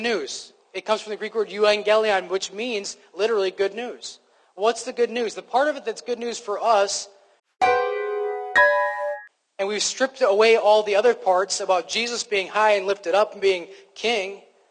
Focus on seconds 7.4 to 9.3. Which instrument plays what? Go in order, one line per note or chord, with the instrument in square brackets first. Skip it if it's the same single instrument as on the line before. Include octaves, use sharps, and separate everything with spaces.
[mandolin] G4 C5 G5 [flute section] G#4 [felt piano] B4 F#5
[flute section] D5 [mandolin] G#5 [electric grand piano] B5 G#6 A#6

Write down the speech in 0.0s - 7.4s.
news. It comes from the Greek word euangelion, which means literally good news. What's the good news? The part of it that's good news for us,